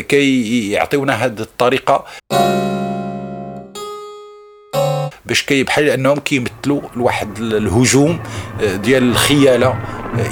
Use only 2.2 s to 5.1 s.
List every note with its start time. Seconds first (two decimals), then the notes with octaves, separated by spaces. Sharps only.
2.31 C#2 G3 F4 F#4 F#5
3.75 G#4
4.74 D3 C4 C#5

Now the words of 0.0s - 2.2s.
كيعطيونا هذه الطريقة